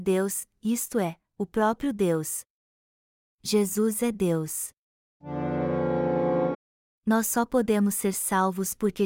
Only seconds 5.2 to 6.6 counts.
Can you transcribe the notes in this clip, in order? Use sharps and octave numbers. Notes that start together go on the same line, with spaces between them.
E2 D3 F3 D4
C#4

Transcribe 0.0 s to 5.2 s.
Deus, isto é, o próprio Deus. Jesus é Deus.